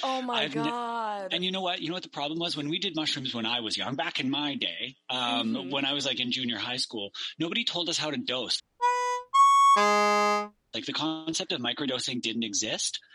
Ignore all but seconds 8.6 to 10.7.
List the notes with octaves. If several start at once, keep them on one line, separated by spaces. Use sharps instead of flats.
B4
C#6
G#3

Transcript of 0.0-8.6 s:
oh my I've ne- god. and you know what? You know what the problem was when we did mushrooms when I was young, back in my day, um, Mhm. when I was like in junior high school, nobody told us how to dose.